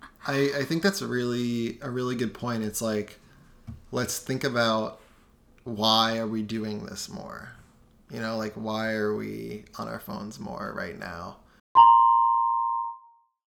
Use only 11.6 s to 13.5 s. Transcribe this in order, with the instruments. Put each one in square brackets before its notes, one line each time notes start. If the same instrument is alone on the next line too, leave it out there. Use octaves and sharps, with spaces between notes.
[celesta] A#5 C6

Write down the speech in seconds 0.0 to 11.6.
I, I think that's a really a really good point. It's like, let's think about why are we doing this more? You know, like why are we on our phones more right now?